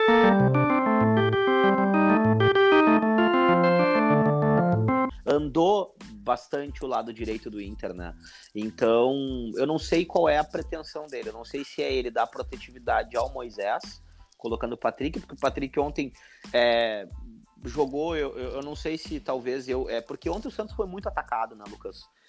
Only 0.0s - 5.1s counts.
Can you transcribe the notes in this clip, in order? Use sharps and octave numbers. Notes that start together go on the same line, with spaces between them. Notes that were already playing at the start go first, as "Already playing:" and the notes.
Already playing: A4
A#3
G3
C3
D4
C4
A3
A2
G4
G4
C4
G3
G3
D#4
A3
A2
G4
G4
D#4
A3
A3
F4
C4
F3
C5
D4
A3
D3
D3
A3
F3
A2
C4